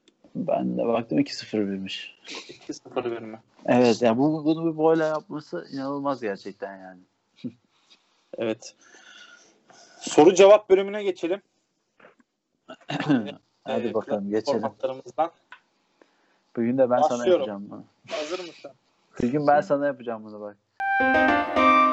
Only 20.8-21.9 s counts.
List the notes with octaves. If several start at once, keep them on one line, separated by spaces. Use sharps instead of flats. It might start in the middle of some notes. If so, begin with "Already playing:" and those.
Already playing: G5
C4
C4 D#4
D4 F4
C4 D#4 D6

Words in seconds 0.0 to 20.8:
Ben de baktım 2-0-1'miş. 2-0 verimi. Evet yani bu, bunu bir boyla yapması inanılmaz gerçekten yani. Evet. Soru cevap bölümüne geçelim. Hadi Ee, bakalım geçelim. Formatlarımızdan. Bugün de ben sana Başlıyorum. yapacağım bunu. Hazır mısın? Bugün ben sana yapacağım bunu bak.